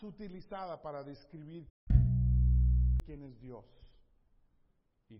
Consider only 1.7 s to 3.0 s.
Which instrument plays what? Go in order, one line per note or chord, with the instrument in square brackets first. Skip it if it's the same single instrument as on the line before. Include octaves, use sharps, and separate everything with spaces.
[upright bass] B1